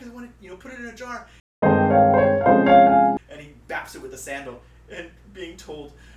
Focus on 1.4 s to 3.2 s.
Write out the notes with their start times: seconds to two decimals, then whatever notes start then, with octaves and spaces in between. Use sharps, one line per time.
1.62 G2 D#3 G#3 C4 C5 D#5
1.90 C#5 F5
2.14 C5
2.18 C#5
2.41 F5
2.46 C3 F3 G#3 C#4 C5 D#5
2.66 C#5 F5
2.87 F5 G#5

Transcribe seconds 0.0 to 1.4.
because I want to, you know, put it in a jar.